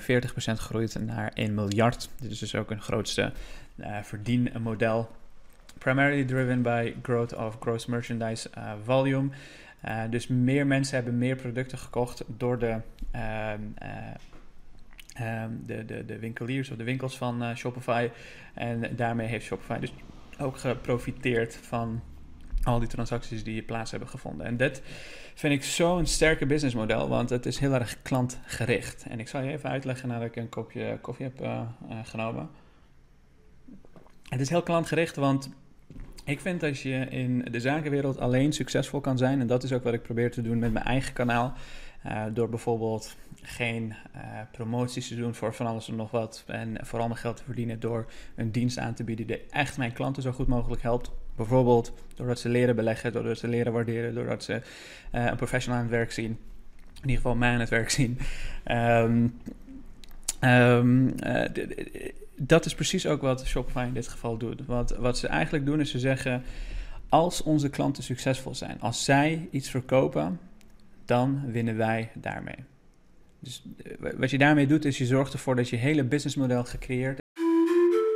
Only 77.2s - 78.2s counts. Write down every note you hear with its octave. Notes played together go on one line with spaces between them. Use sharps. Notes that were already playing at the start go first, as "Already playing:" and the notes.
E4
F4
A4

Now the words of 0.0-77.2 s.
gegroeid naar 1 miljard. Dit is dus ook een grootste uh, verdienmodel primarily driven by growth of gross merchandise uh, volume. Uh, dus meer mensen hebben meer producten gekocht door de, uh, de, de, de winkeliers of de winkels van uh, Shopify. En daarmee heeft Shopify dus ook geprofiteerd van al die transacties die plaats hebben gevonden. En dat vind ik zo'n sterke businessmodel, want het is heel erg klantgericht. En ik zal je even uitleggen nadat ik een kopje koffie heb uh, genomen. Het is heel klantgericht, want ik vind dat je in de zakenwereld alleen succesvol kan zijn. En dat is ook wat ik probeer te doen met mijn eigen kanaal. Uh, door bijvoorbeeld geen uh, promoties te doen voor van alles en nog wat. En vooral mijn geld te verdienen door een dienst aan te bieden die echt mijn klanten zo goed mogelijk helpt. Bijvoorbeeld doordat ze leren beleggen, doordat ze leren waarderen, doordat ze uh, een professional aan het werk zien. In ieder geval mij aan het werk zien. Um, um, dat is precies ook wat Shopify in dit geval doet. Wat, wat ze eigenlijk doen is ze zeggen: als onze klanten succesvol zijn, als zij iets verkopen, dan winnen wij daarmee. Dus eh, wat je daarmee doet, is je zorgt ervoor dat je hele businessmodel gecreëerd